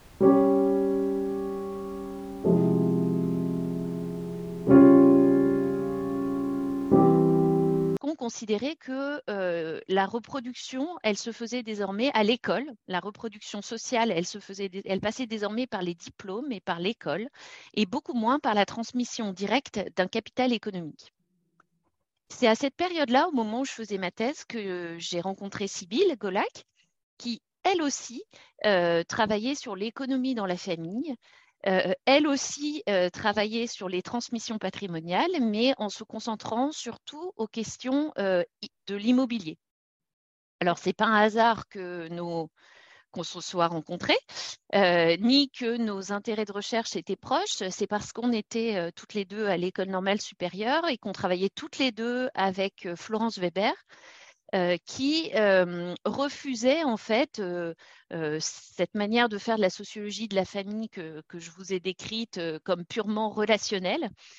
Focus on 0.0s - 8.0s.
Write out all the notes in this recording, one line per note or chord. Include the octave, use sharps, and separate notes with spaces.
G3 C#4 G4
C3 F3 G#3 C4 E4
C#3 G3 C#4 F4
E3 G3 C4 G4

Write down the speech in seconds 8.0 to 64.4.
qu'on considérait que euh, la reproduction, elle se faisait désormais à l'école. La reproduction sociale, elle, se faisait, elle passait désormais par les diplômes et par l'école et beaucoup moins par la transmission directe d'un capital économique. C'est à cette période-là, au moment où je faisais ma thèse, que j'ai rencontré Sybille Golac, qui elle aussi, euh, travaillait sur l'économie dans la famille. Euh, elle aussi euh, travaillait sur les transmissions patrimoniales, mais en se concentrant surtout aux questions de l'immobilier. Alors, ce n'est pas un hasard que qu'on se soit rencontrés, ni que nos intérêts de recherche étaient proches. C'est parce qu'on était toutes les deux à l'école normale supérieure et qu'on travaillait toutes les deux avec Florence Weber, euh, qui euh, refusait en fait euh, cette manière de faire de la sociologie de la famille que, je vous ai décrite comme purement relationnelle